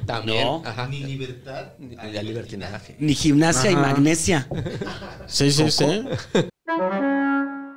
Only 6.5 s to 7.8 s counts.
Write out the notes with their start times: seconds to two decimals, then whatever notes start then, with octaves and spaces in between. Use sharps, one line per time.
6.67 E4
6.78 F#3
6.88 G3
6.99 C#4